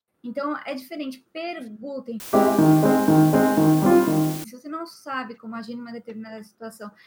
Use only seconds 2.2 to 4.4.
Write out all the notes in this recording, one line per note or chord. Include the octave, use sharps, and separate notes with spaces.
G#3 C4 E4 G4
D#3
G#3 C4
D#3
G#3 C4
D#3
G3 C4 F4
D#3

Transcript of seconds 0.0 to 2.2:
Então, é diferente. Perguntem.